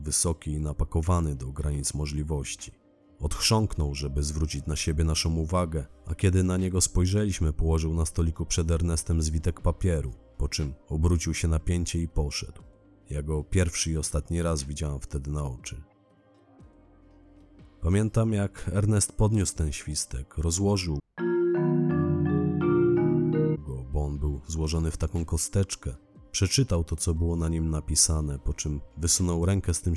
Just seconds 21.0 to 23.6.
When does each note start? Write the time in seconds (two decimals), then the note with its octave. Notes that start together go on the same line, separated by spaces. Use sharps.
21.18 F3 A#3 F4
21.55 D#3 F#3 B3
21.89 F2 D3 F#3 D4
22.25 F#3 D4 G#4
22.61 B2 A#3 D4 F4
22.97 D#3 G#3 B3 D#4
23.33 D#3 A#3 D#4 A#4